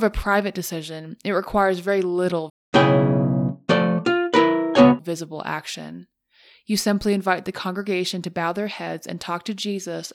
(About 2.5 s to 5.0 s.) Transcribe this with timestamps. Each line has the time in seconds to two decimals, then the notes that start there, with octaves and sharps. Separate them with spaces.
2.74 B1 C#3 E4 G#4 G5
3.69 F3 A3 A4 D5
4.06 F4
4.34 E4 A#4 B4
4.75 C#2 B3 F#4 C#5 G#5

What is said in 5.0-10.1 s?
visible action. You simply invite the congregation to bow their heads and talk to Jesus